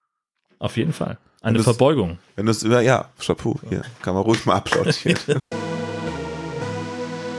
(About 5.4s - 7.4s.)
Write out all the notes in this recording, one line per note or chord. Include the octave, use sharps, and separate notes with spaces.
G#2 E3 A#3 B4
D#2 C#3 E3 A#4
G#2 E3 B3 B4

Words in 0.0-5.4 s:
Auf jeden Fall. Eine das- Verbeugung. Wenn du es über, ja, Chapeau, hier, kann man ruhig mal applaudieren.